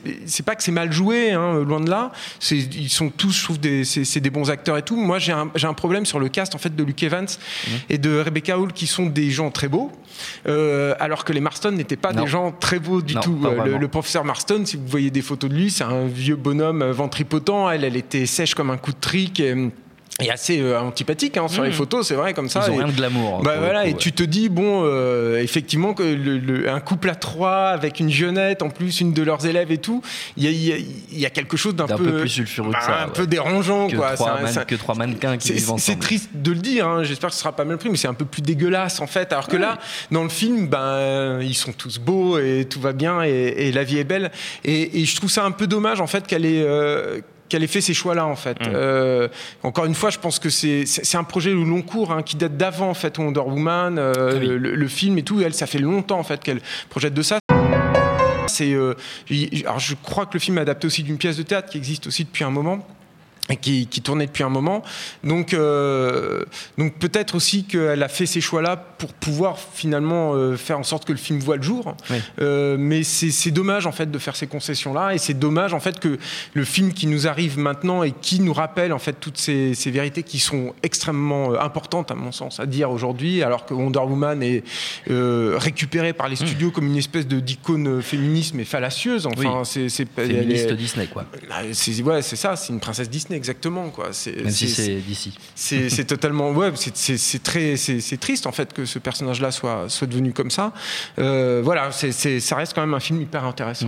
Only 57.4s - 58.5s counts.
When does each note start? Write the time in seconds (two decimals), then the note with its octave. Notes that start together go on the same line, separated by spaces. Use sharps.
57.49 F#1 E2 C3 B4
57.72 C#5
57.95 C#5
58.19 C5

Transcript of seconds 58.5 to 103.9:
C'est euh, alors je crois que le film est adapté aussi d'une pièce de théâtre qui existe aussi depuis un moment qui, qui, tournait depuis un moment. Donc, euh, donc peut-être aussi qu'elle a fait ces choix-là pour pouvoir finalement euh, faire en sorte que le film voit le jour. Euh, mais c'est dommage en fait de faire ces concessions-là, et c'est dommage en fait que le film qui nous arrive maintenant et qui nous rappelle en fait toutes ces, ces vérités qui sont extrêmement importantes à mon sens à dire aujourd'hui, alors que Wonder Woman est euh, récupéré par les mmh. studios comme une espèce de d'icône féminisme et fallacieuse. Enfin, oui. c'est féministe Disney quoi. C'est ouais, c'est ça, c'est une princesse Disney exactement. Quoi. Même si c'est d'ici. C'est totalement. Ouais, c'est très. C'est triste, en fait, que ce personnage-là soit, soit devenu comme ça. Euh, voilà, c'est ça reste quand même un film hyper intéressant.